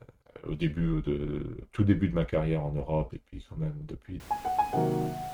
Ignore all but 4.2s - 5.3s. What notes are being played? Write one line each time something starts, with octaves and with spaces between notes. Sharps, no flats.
G#5
F#5
G#5
C3 D#3 F#3 A#3 F#5